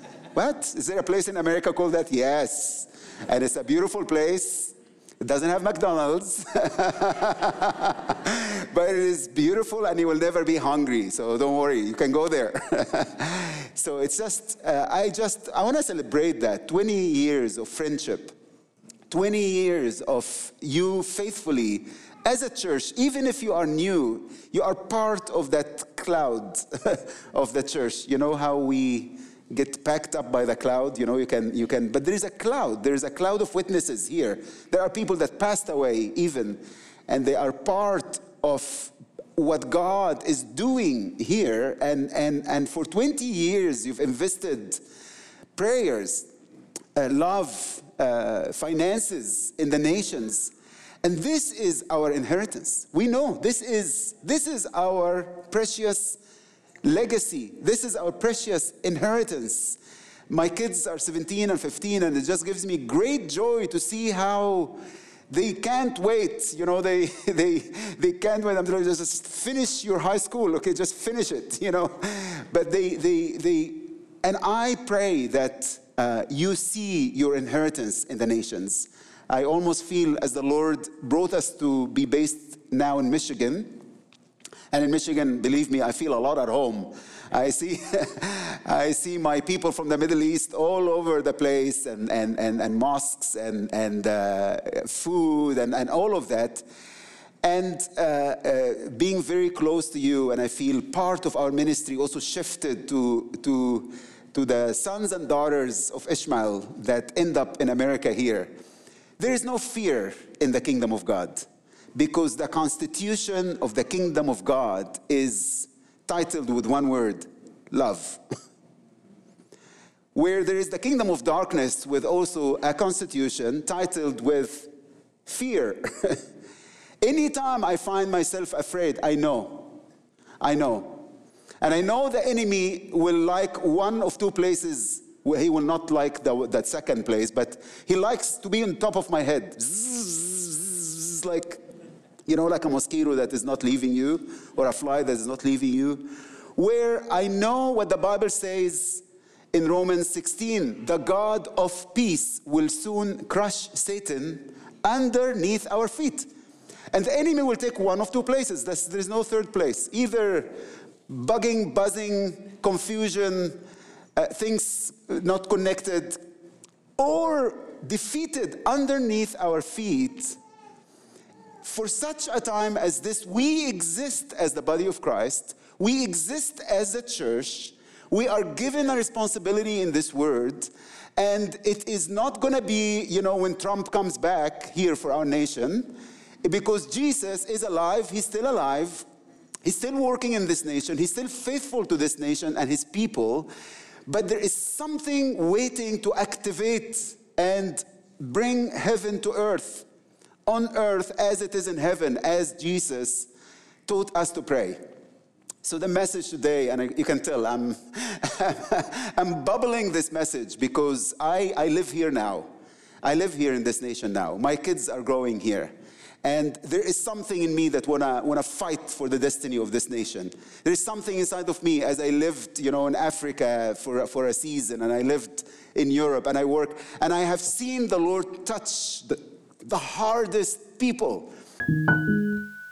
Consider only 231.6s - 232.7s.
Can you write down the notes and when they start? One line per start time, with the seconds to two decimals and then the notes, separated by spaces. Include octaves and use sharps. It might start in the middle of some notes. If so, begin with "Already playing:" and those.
Already playing: G#6
231.68 D#3
231.88 D#3 F#6
232.07 G#3